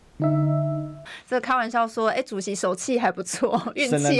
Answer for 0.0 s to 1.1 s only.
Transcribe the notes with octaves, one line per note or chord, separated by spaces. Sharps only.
D3 D#4 E5